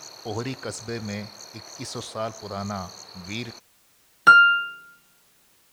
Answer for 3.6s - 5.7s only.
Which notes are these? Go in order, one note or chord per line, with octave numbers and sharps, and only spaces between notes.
F6